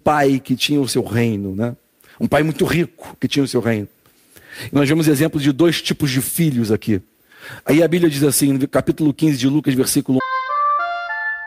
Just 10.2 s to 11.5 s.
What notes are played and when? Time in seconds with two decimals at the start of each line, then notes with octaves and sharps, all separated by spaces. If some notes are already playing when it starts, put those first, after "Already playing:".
Already playing: C5
10.49 D5
10.79 F5
11.09 A5
11.24 A5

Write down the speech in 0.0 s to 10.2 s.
pai que tinham o seu reino, né? Um pai muito rico que tinha o seu reino. E nós vemos exemplos de dois tipos de filhos aqui. Aí a Bíblia diz assim, no capítulo 15 de Lucas, versículo